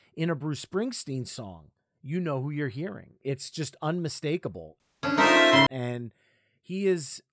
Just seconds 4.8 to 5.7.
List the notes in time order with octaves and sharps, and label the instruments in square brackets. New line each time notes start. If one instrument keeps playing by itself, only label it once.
[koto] C#4 D4
[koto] A3 D#4 A#4 [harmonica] F4 C5 E5
[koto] C#3 [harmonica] C6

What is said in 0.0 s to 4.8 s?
in a Bruce Springsteen song, you know who you're hearing. It's just unmistakable.